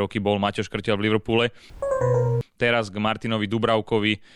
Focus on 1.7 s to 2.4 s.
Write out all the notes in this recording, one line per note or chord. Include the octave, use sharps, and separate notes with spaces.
C#5
C5
B2 B4
A#4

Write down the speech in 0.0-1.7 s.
roky bol Maťo Škrtel v Liverpoole.